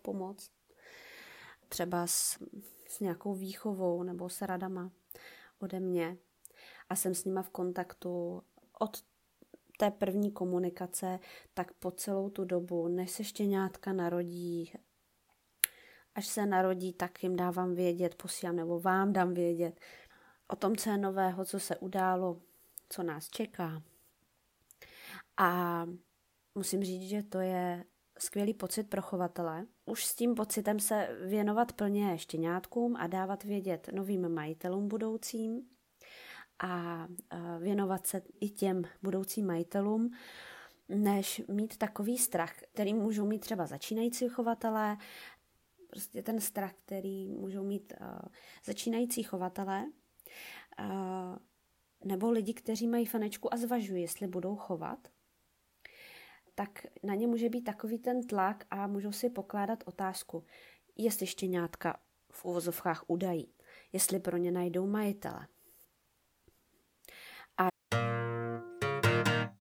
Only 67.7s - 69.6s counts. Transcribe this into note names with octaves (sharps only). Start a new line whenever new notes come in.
A#2
C#3
A#2 D#3
A#2 D#3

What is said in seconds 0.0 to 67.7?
pomoc. Třeba s, s nějakou výchovou nebo s radama ode mě. A jsem s nima v kontaktu od té první komunikace, tak po celou tu dobu, než se štěňátka narodí, až se narodí, tak jim dávám vědět, posílám nebo vám dám vědět o tom, co je nového, co se událo, co nás čeká. A musím říct, že to je skvělý pocit pro chovatele. Už s tím pocitem se věnovat plně štěňátkům a dávat vědět novým majitelům budoucím a věnovat se i těm budoucím majitelům, než mít takový strach, který můžou mít třeba začínající chovatelé, prostě ten strach, který můžou mít uh, začínající chovatelé, uh, nebo lidi, kteří mají fanečku a zvažují, jestli budou chovat, tak na ně může být takový ten tlak a můžou si pokládat otázku, jestli štěňátka v uvozovkách udají, jestli pro ně najdou majitele a